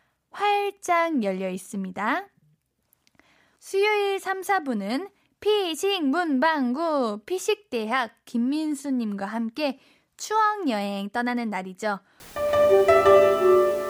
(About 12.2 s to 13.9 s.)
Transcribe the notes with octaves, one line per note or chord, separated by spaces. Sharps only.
D5
D5
G4
E5
G4 D5
F#4